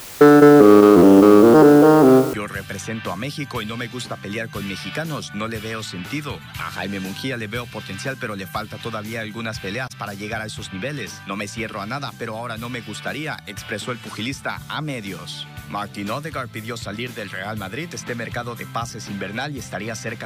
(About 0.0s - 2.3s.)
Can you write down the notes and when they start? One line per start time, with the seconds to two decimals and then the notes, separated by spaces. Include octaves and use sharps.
0.21 D3
0.41 D3
0.61 G#2
0.82 G#2
0.96 F2
1.02 G2
1.22 G#2
1.43 A#2
1.54 D#3
1.63 D3
1.83 D#3
2.03 C3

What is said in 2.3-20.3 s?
Yo represento a México y no me gusta pelear con mexicanos, no le veo sentido. A Jaime Mungía le veo potencial, pero le falta todavía algunas peleas para llegar a esos niveles. No me cierro a nada, pero ahora no me gustaría expresó el pugilista a medios. Martin Odegaard pidió salir del Real Madrid este mercado de pases invernal y estaría cerca